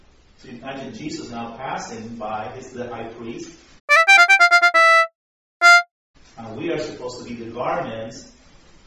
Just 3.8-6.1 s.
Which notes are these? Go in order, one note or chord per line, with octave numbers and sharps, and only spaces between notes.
D5
E5
G5
F5
G5
F5
F5
F5
E5
F5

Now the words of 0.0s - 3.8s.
So imagine Jesus now passing by, he's the high priest,